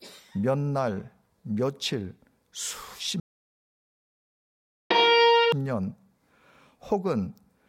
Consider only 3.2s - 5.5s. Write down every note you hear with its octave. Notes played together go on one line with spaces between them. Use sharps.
A#4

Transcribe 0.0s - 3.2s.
몇 날, 며칠, 수십